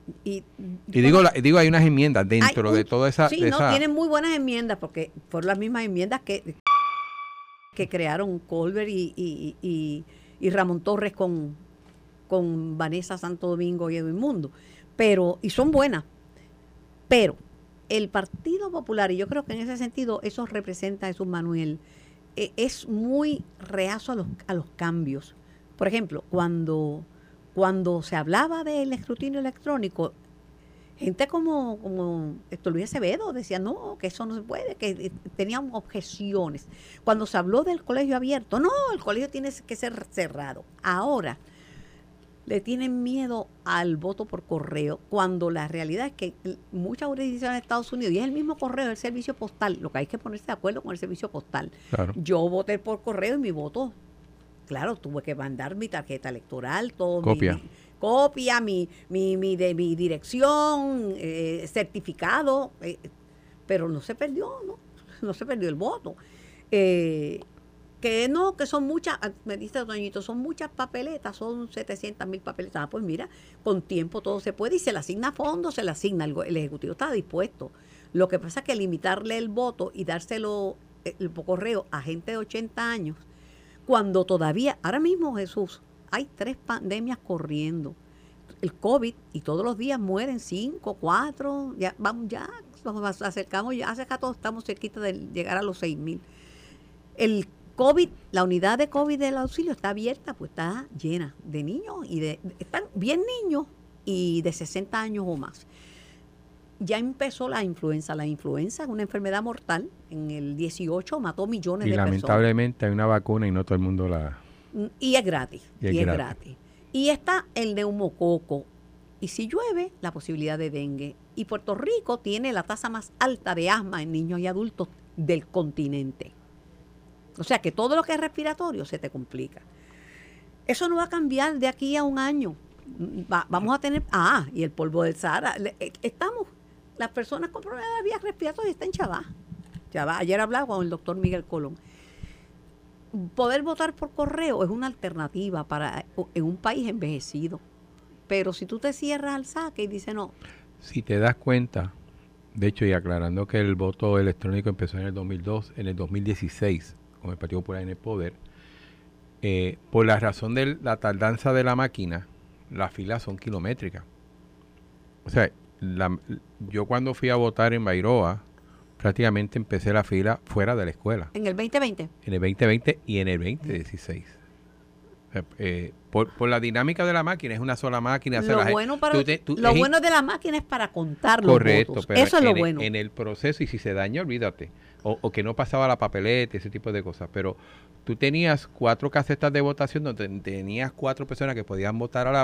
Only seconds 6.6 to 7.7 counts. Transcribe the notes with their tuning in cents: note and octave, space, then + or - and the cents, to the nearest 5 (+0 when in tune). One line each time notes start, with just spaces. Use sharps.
D6 -40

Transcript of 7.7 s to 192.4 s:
crearon Colbert y, y, Ramón Torres con, con Vanessa Santo Domingo y Edwin Mundo. Pero, y son buenas. Pero el Partido Popular, y yo creo que en ese sentido eso representa a Jesús Manuel, e, es muy reazo a los, a los cambios. Por ejemplo, cuando, cuando se hablaba del escrutinio electrónico, gente como, como Héctor Luis Acevedo decía, no, que eso no se puede, que eh, tenían objeciones. Cuando se habló del colegio abierto, no, el colegio tiene que ser cerrado. Ahora, le tienen miedo al voto por correo, cuando la realidad es que muchas jurisdicciones de Estados Unidos, y es el mismo correo, el servicio postal, lo que hay que ponerse de acuerdo con el servicio postal. Yo voté por correo y mi voto, claro, tuve que mandar mi tarjeta electoral, todo Copia. Mi, copia, mi, mi, mi, de mi dirección, eh, certificado, eh, pero no se perdió, ¿no? No se perdió el voto. Eh, que no, que son muchas, ah, me dice Doñito, son muchas papeletas, son 700 mil papeletas. Ah, pues mira, con tiempo todo se puede y se le asigna fondo, se le asigna, el, el Ejecutivo está dispuesto. Lo que pasa es que limitarle el voto y dárselo el correo a gente de 80 años, cuando todavía, ahora mismo Jesús, hay tres pandemias corriendo. El COVID y todos los días mueren cinco, cuatro, ya vamos, ya nos acercamos, ya hace todos estamos cerquita de llegar a los seis mil. El COVID, la unidad de COVID del auxilio está abierta, pues está llena de niños y de, están bien niños y de 60 años o más. Ya empezó la influenza. La influenza es una enfermedad mortal. En el 18 mató millones de personas. Y lamentablemente hay una vacuna y no todo el mundo la, y es gratis. Y, es, gratis. Y está el neumococo. Y si llueve, la posibilidad de dengue. Y Puerto Rico tiene la tasa más alta de asma en niños y adultos del continente. O sea que todo lo que es respiratorio se te complica. Eso no va a cambiar de aquí a un año. vamos a tener. Ah, y el polvo del Sahara. Eh, estamos. Las personas con problemas de vías respiratorias están en Ayer hablaba con el doctor Miguel Colón poder votar por correo es una alternativa para en un país envejecido. Pero si tú te cierras al saque y dices no. Si te das cuenta, de hecho, y aclarando que el voto electrónico empezó en el 2002, en el 2016, con el Partido Popular en el poder, eh, por la razón de la tardanza de la máquina, las filas son kilométricas. O sea, yo cuando fui a votar en Bairoa, prácticamente empecé la fila fuera de la escuela. ¿En el 2020? En el 2020 y en el 2016. Eh, por, la dinámica de la máquina, es una sola máquina. Lo, bueno, para, lo bueno de la máquina es para contar los Correcto, Pero Eso es lo bueno. en el proceso, y si se daña, olvídate. O, o, que no pasaba la papeleta, ese tipo de cosas. Pero tú tenías cuatro casetas de votación donde tenías cuatro personas que podían votar a la